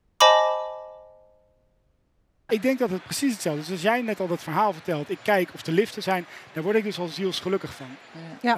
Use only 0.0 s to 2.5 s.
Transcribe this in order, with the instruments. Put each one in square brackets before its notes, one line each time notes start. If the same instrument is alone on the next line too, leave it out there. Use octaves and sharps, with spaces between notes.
[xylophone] C5 D#5 G#5 A5 B5 D6